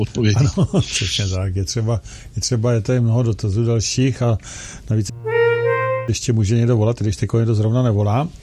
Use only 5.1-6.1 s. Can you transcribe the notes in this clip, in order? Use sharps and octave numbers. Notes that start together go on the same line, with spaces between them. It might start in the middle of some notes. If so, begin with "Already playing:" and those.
Already playing: A#2
A4
A#4
C5